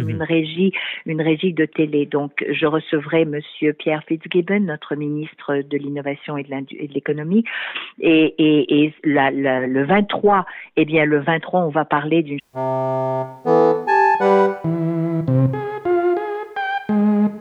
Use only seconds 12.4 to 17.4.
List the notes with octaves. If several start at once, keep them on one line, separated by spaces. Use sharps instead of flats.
C3
E3 B3 A4
G4 G#5 A5
G3 B4 F#5
E3
C3
G#4
F4
G#4
G5
G#3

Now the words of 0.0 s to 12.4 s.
mhm. une régie, une régie de télé. Donc, je recevrai Monsieur Pierre Fitzgibbon, notre ministre de l'innovation et de l'économie, et, et, et la, le 23, eh bien, le 23, on va parler d'une